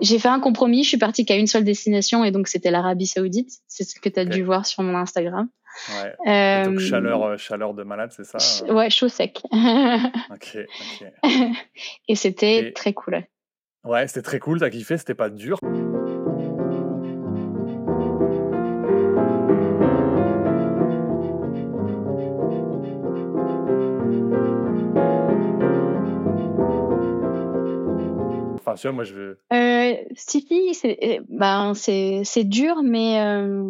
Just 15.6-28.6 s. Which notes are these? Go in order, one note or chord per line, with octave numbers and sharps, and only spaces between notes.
C3 F3 A#3
F3 C4 G4 A#4
C#3 E3 A#3
C#3 F3 C4 E4 G4
C3 F3 C4
G#2 F3 C4
C3 G3 A#3
E2 E3 G3 A#3 F4
C3 E3 G3
F3 A#3 F4
G2 G3 A#3 F4 A#4
A#2 G3 C4 E4 G#4
G2 E3 G#3
E2 C#3 E3 G3 C4
G#2 E3 G3 C#4 F4
C#3 F3 A#3 E4
E3 A#3 F4
F2 C3 E3
C#3 F3 A#3
G#2 G3 C4 G4 A#4
C#3 G3 C#4
E3 G3 A#3 F4 A#4
C#3 G3 C#4
F3 C4 G4 A#4
E3 G3 C4 F4 G#4
C3 G3 C4
A#2 G3 A#3
A#2 G3 C4 G4 A#4
A#2 F3 G#3
E3 A#3 C#4 F4 G#4
C3 F3 G#3
C#3 F3 C4 G4 A#4
G2 F3 G#3 C4
G#2 E3 A#3 F4
E2 C3 E3 G#3
A#2 F3 C4 F4 A#4
F3 C4 E4 G4 A#4
F3 C4 G4 A#4
F2 E3 G#3 C4
A#2 G3 C4 F4 G#4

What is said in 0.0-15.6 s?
J'ai fait un compromis. Je suis partie qu'à une seule destination et donc c'était l'Arabie Saoudite. C'est ce que tu as dû voir sur mon Instagram. Ouais. Euh, donc chaleur, euh, chaleur de malade, c'est ça Ouais, chaud sec. ok, et c'était très cool. Ouais, c'était très cool. T'as kiffé C'était pas dur?